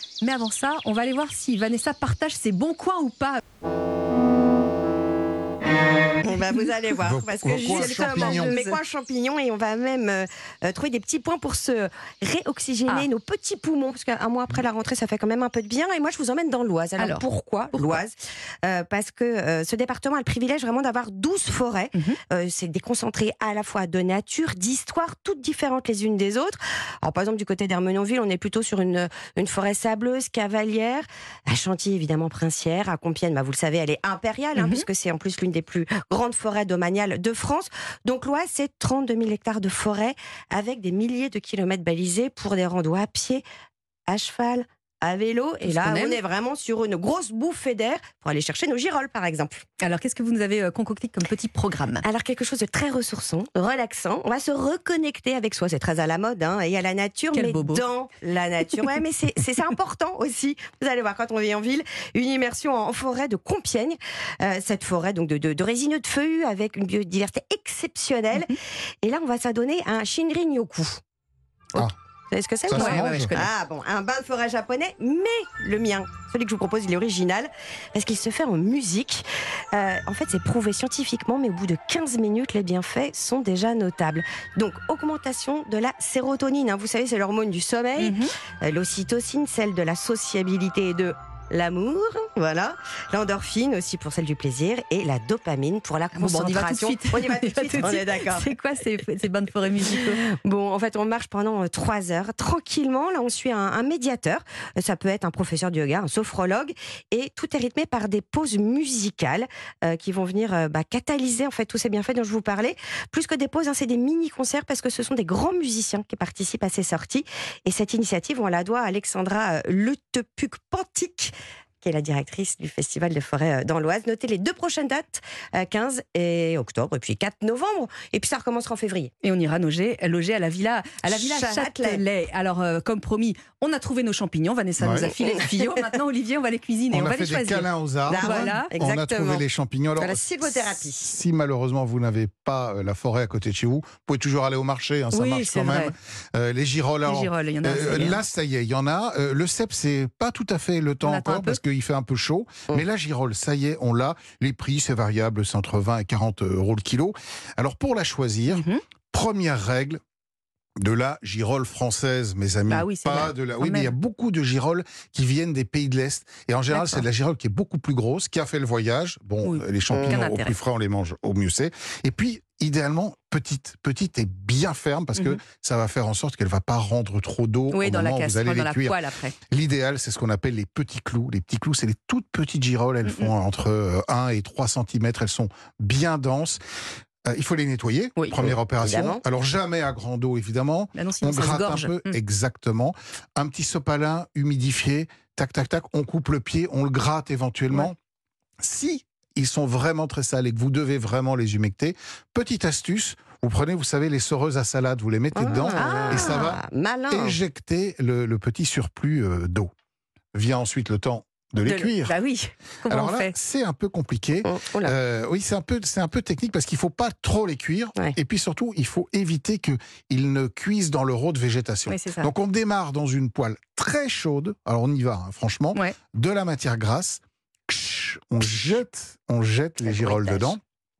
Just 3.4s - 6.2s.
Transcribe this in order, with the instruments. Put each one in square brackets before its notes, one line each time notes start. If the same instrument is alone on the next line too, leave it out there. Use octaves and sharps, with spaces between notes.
[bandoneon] F2 E3
[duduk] B3
E4
[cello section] D#3 D#4 [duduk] E3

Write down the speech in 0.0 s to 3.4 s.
Mais avant ça, on va aller voir si Vanessa partage ses bons coins ou pas.